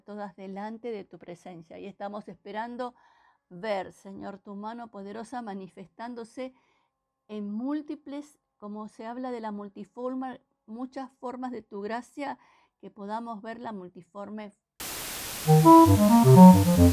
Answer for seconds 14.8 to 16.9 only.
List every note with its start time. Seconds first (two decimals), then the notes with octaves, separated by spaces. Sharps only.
15.47 D#3
15.64 E4
15.86 G2
15.97 G#3
16.10 A#3
16.24 C3
16.36 F#3
16.53 G2
16.65 F3
16.77 F2